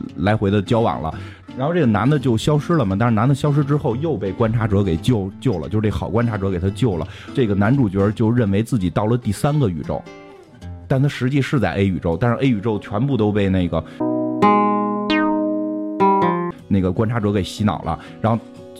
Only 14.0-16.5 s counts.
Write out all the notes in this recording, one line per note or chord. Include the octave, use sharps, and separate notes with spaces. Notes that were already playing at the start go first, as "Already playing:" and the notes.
Already playing: B2 D#4
G#3
D#4
G3
F3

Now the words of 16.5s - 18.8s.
那个观察者给洗脑了，然后。